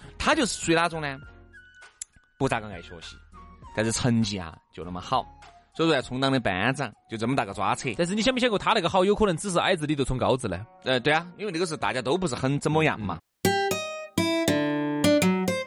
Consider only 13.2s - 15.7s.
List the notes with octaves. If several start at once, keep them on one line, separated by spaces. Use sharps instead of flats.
G4
D#5
E4
D3
D4
F#3
C5